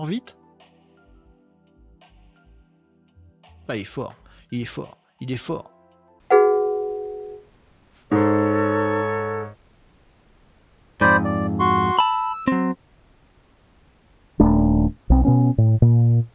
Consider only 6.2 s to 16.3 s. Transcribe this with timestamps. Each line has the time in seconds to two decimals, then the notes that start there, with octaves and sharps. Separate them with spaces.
6.30 F#4 G#4 B4 F#5
8.12 G#2 D#4 A4 C5 C#5
11.01 F2 G#2 C5 D5 B5
11.25 D5
11.60 F#4 C6 C#6
11.99 A5 B5 E6
12.48 F#3 C4
14.40 D#1 A3 D4
15.10 B1 C4
15.25 B2 B3 C#4
15.58 A2
15.82 A#2